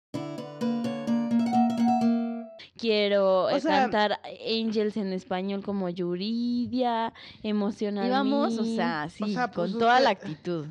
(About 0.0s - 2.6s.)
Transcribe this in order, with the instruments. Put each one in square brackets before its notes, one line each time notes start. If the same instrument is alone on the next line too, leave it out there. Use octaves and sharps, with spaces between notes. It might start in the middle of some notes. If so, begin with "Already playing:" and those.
[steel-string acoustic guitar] D3 E4
D3 B4
A#3 B4
D3 C#5
A#3 D5
A#3
E5
F#5
A#3 E5
E5
A#3 F#5
E5
A#3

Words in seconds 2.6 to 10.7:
quiero eh, sea- cantar Angels en español como Yuridia, emocional. Íbamos, o sea, sí, O sea, con pues toda la actitud.